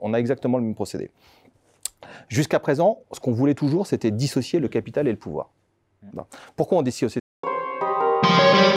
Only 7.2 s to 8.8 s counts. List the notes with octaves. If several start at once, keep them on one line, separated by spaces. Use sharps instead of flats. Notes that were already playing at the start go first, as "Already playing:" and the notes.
C5 C#5
G4 D#5 B5
A#4
F3 C6
C#5
G3 G4